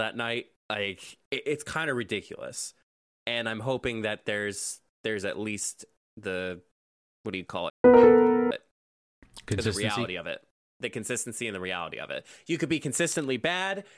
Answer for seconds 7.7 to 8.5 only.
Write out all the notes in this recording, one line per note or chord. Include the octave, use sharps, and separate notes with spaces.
B3 B4
A#4
A4